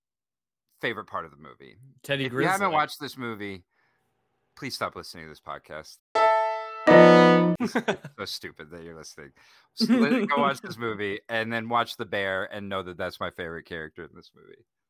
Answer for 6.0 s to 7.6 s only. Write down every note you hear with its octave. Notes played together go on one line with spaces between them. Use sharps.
A4 E5 A5
F3 B3 D#4 A4 D5 D#5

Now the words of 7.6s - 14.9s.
This is so stupid that you're listening. So go watch this movie and then watch the bear and know that that's my favorite character in this movie.